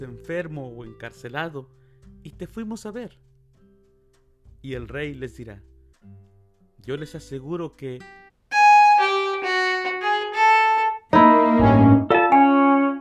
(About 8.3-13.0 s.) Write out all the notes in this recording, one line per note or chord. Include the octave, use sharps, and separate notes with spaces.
G#5
G4
F#4
G#4
A4
A#3 D#4 E4
A1 G2 C#4
F4 A4 D5 F5 A5
C#4 C#5 G#5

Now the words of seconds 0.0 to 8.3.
enfermo o encarcelado y te fuimos a ver? Y el rey les dirá, yo les aseguro que